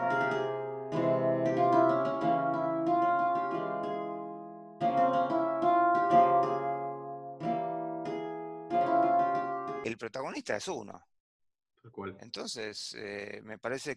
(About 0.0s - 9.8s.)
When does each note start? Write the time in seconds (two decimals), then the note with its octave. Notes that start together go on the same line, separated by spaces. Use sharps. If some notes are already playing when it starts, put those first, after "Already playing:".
Already playing: C3 F3 A#3 A#4 C#5
0.10 G#4
0.21 G4
0.31 G#4
0.92 C3 E3 G#3
1.46 G4
1.57 F4
1.72 E4
1.89 C#4
2.05 C#4
2.21 C#3 E3 A#3 C#4
2.54 E4
2.87 F4
3.02 C#4
3.19 F4
3.35 G4
3.51 E3 G#3 F4
3.83 G#4
4.81 C#3 F3 A#3 C#4
4.97 C4
5.13 C#4
5.30 E4
5.62 F4
5.95 G4
6.10 C#3 F3 A#3 G4
6.43 G#4
7.40 E3 G3 A#3
8.05 G#4
8.70 C#3 F3 A#3 F4
8.81 C#4
8.86 E4
9.02 F4
9.19 G4
9.35 G4
9.67 G#4